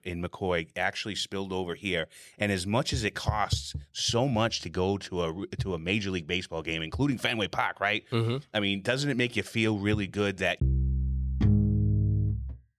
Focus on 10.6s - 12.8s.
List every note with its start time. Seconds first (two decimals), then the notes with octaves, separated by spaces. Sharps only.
10.61 C2
11.41 G#2 D#3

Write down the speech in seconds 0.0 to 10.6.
in McCoy actually spilled over here and as much as it costs so much to go to a to a major league baseball game including Fenway Park right I mean doesn't it make you feel really good that